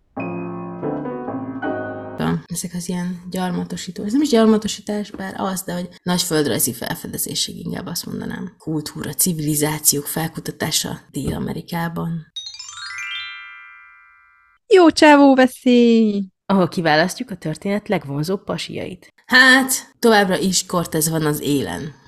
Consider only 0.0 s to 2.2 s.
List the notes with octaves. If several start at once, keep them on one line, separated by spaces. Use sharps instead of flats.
A1 F3 D#7
D2 D3 D#3 A3 B3 C4
B3 F#4
A1 C3
G#1 F#2 D#4 F#4 G5 F#6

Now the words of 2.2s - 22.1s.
a, ezek az ilyen gyarmatosító. Ez nem is gyarmatosítás, bár az, de hogy nagy földrajzi felfedezésig inkább azt mondanám. Kultúra, civilizációk felkutatása Dél-Amerikában. Jó csávó veszély! ahol kiválasztjuk a történet legvonzóbb pasiait. Hát, továbbra is Cortez van az élen.